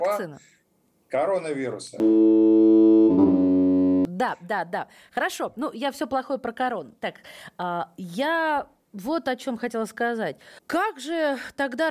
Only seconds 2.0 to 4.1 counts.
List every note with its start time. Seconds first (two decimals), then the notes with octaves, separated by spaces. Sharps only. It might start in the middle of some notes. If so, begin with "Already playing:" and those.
Already playing: A2
3.09 F#2
3.17 G2
3.25 F#2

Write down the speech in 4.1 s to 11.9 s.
Да, да, да. Хорошо, ну я все плохое про корон. Так, а, я вот о чем хотела сказать. Как же тогда